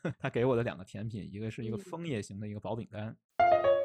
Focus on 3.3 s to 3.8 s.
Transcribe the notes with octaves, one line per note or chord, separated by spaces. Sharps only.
F5
D#5
C#5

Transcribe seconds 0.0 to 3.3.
他给我的两个甜品，一个是一个枫叶型的一个薄饼干。